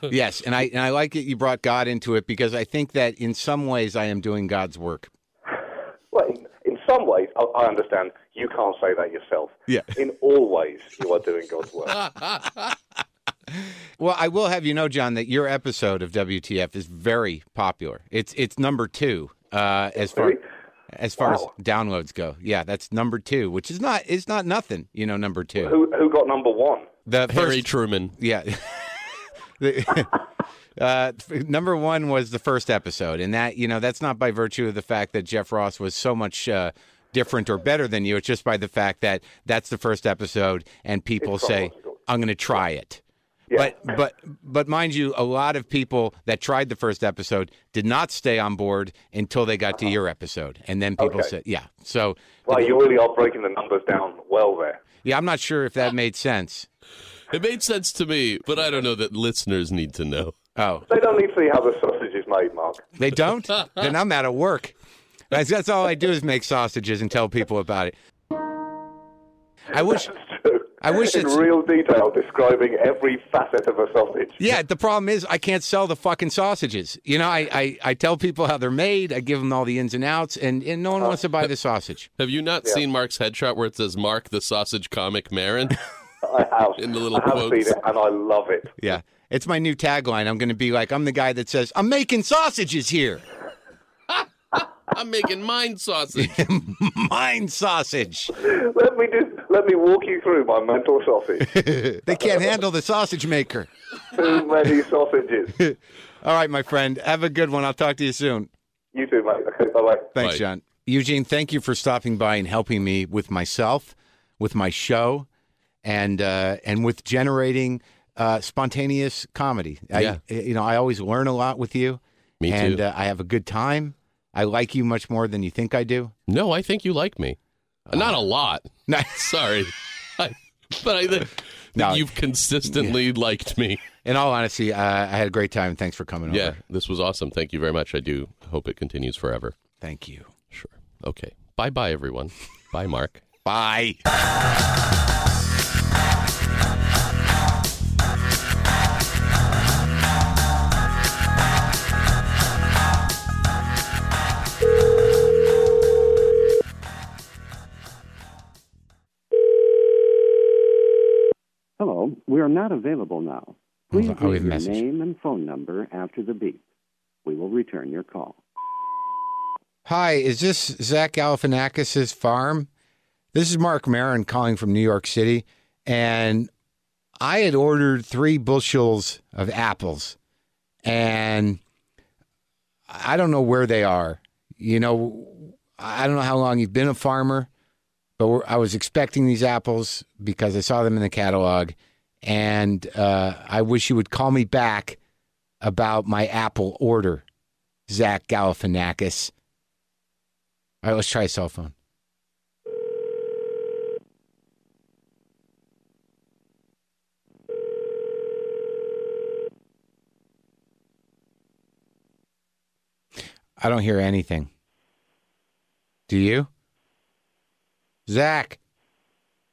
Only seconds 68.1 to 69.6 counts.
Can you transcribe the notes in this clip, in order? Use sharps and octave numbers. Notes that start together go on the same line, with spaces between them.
D#4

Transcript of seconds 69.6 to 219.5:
I wish. I wish in it's- real detail describing every facet of a sausage. Yeah, the problem is I can't sell the fucking sausages. You know, I, I, I tell people how they're made. I give them all the ins and outs, and, and no one uh, wants to buy the sausage. Have you not seen Mark's headshot where it says Mark the Sausage Comic Maron? I have. In the little I have quotes. seen it, and I love it. Yeah, it's my new tagline. I'm going to be like, I'm the guy that says, I'm making sausages here. I'm making mine sausage. Mine sausage. Let me just let me walk you through my mental sausage. They can't handle the sausage maker. Too many sausages. All right, my friend. Have a good one. I'll talk to you soon. You too, mate. Okay, bye bye. Thanks, Bye. John. Eugene, thank you for stopping by and helping me with myself, with my show, and uh, and with generating uh, spontaneous comedy. Yeah. I, you know, I always learn a lot with you. Me too. and, uh, I have a good time. I like you much more than you think I do. No, I think you like me. Not a lot. No. Sorry. I, but I think No. you've consistently liked me. In all honesty, uh, I had a great time. Thanks for coming on. Yeah, over. this was awesome. Thank you very much. I do hope it continues forever. Thank you. Sure. Okay. Bye bye, everyone. Bye, Mark. Bye. Hello, we are not available now. Please I'll leave leave a your message. name and phone number after the beep. We will return your call. Hi, is this Zach Galifianakis' farm? This is Mark Maron calling from New York City, and I had ordered three bushels of apples, and I don't know where they are. You know, I don't know how long you've been a farmer, but I was expecting these apples because I saw them in the catalog, and uh, I wish you would call me back about my apple order, Zach Galifianakis. All right, let's try a cell phone. I don't hear anything. Do you? Zach?